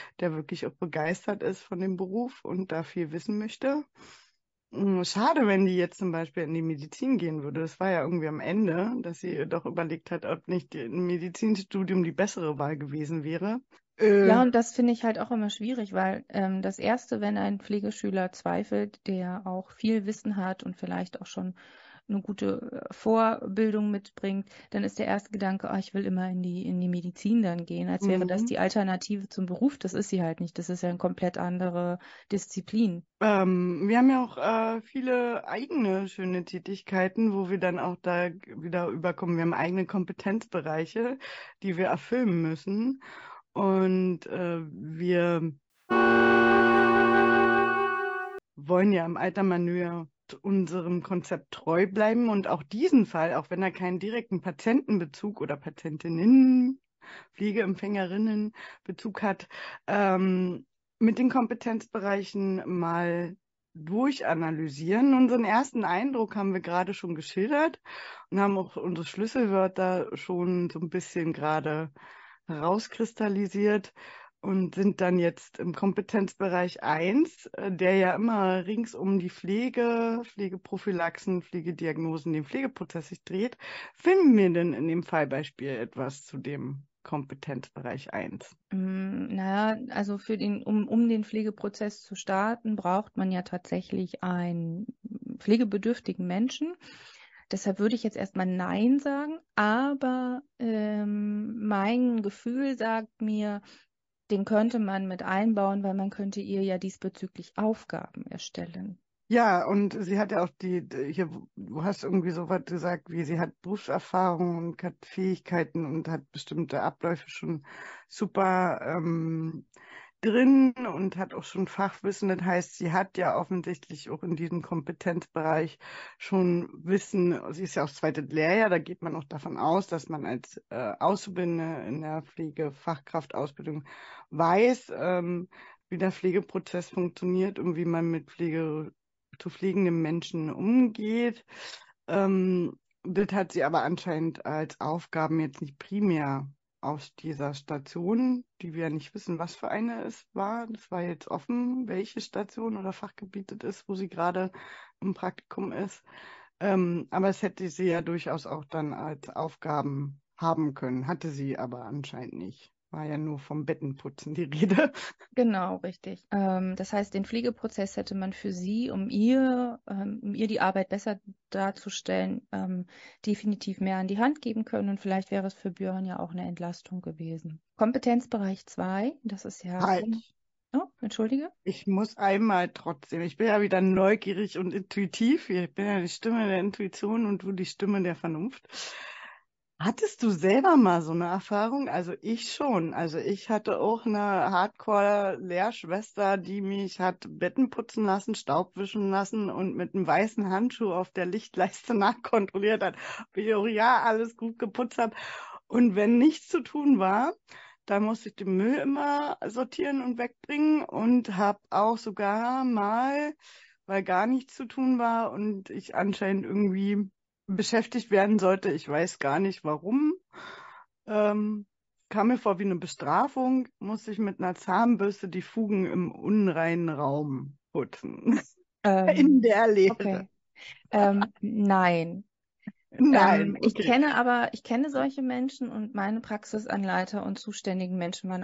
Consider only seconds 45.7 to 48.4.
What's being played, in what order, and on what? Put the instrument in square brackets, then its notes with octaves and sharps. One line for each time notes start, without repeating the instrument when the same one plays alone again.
[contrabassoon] A#2 [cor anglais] F#4 [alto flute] G4